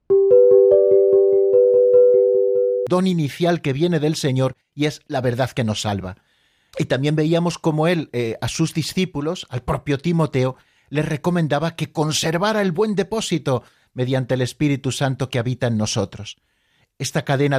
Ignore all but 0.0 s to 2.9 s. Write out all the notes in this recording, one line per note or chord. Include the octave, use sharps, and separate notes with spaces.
G4
B4
G4
D5
G4
G4
G4
B4
B4
B4
G4
G4
B4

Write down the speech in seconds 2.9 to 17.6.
don inicial que viene del Señor y es la verdad que nos salva. Y también veíamos cómo él eh, a sus discípulos, al propio Timoteo, les recomendaba que conservara el buen depósito mediante el Espíritu Santo que habita en nosotros. Esta cadena